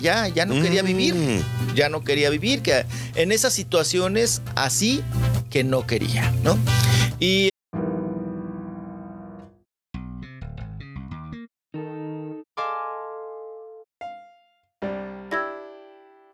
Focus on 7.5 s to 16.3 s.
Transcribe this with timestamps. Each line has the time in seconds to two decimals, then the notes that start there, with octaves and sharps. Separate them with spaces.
7.73 A#1 D#2 E3 G3 B3 A#4
9.94 B1
10.22 C3
10.41 D1
10.61 G#1
10.80 C#3
10.95 C2
11.11 D#2
11.32 A#3
11.74 D#3 D#4 A4
12.57 A4 D#5 F5 G#5 C6 D6
14.01 F5
14.82 C2 G3 D4
15.31 D4 E4 G4 E6 G#6 A#6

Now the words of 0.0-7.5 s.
ya, ya no quería vivir, Mm. Ya no quería vivir, que en esas situaciones así que no quería, ¿no? Y